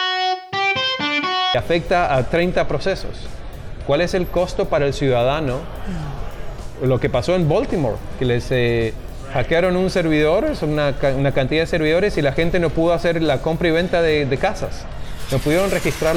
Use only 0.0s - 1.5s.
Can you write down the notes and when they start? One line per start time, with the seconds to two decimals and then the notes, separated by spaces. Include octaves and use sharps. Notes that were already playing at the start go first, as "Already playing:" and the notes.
Already playing: F#4
0.53 G4
0.76 C5
1.00 D4
1.24 F#4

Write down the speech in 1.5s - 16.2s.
afecta a 30 procesos. ¿Cuál es el costo para el ciudadano? Lo que pasó en Baltimore, que les eh, hackearon un servidor, una, una, cantidad de servidores y la gente no pudo hacer la compra y venta de, de casas. No pudieron registrar